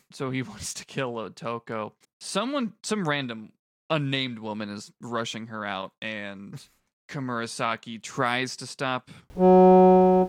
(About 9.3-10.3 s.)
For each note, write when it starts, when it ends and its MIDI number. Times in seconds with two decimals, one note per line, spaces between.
9.38 10.22 54